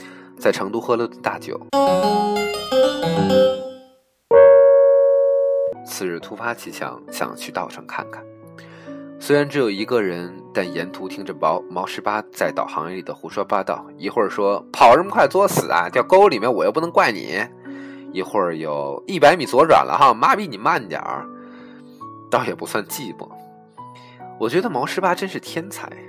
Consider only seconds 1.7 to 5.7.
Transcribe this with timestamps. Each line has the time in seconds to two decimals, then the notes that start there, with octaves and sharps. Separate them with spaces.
1.73 C#4
1.87 F#3
2.03 G#3
2.36 F5
2.54 D#5
2.72 C4
2.83 D4
3.03 E3
3.17 G2
3.30 C4
4.31 A#4 C#5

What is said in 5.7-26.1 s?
次日突发奇想，想去稻城看看。虽然只有一个人，但沿途听着毛毛十八在导航里的胡说八道。一会儿说跑这么快作死啊，掉沟里面我又不能怪你；一会儿有一百米左转了哈，妈逼你慢点儿，倒也不算寂寞。我觉得毛十八真是天才。